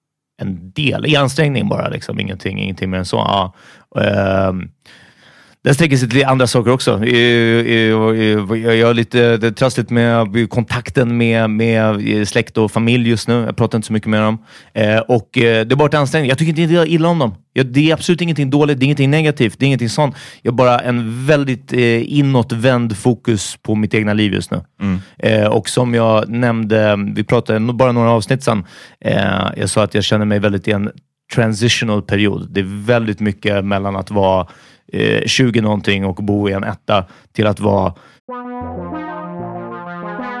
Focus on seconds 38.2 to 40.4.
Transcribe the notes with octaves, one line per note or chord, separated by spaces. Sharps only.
B3
B3
F2
F3
D#4
F3
F3
A#2
F3
F3
F3
G#3
B3